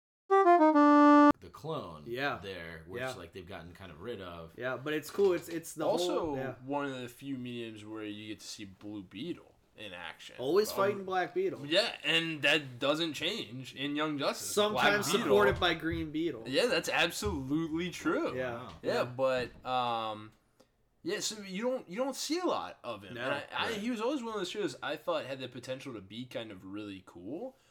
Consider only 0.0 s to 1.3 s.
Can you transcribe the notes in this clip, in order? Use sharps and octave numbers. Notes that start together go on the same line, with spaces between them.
G4
F4
D#4
D4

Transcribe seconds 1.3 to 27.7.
the clone. Yeah. There, which Yeah. like they've gotten kind of rid of. yeah, but it's cool. It's it's the also, whole yeah. one of the few mediums where you get to see Blue Beetle in action. always Um, fighting Black Beetle. Yeah, and that doesn't change in Young Justice. Sometimes Black Beetle- supported by Green Beetle. Yeah, that's absolutely true. Yeah. Wow. Yeah, but um, yeah. So you don't you don't see a lot of him. No. and I, I, he was always one of those shows I thought had the potential to be kind of really cool.